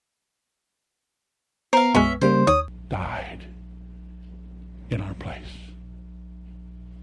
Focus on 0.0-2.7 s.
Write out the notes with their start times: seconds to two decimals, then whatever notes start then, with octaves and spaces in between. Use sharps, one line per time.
1.73 B3 A#4 C5 F5
1.95 B1 F#2 G#3 C#4 E5
2.22 C#3 G3 A#3 C5
2.47 D#2 C#5 D#6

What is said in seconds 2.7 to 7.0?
died in our place.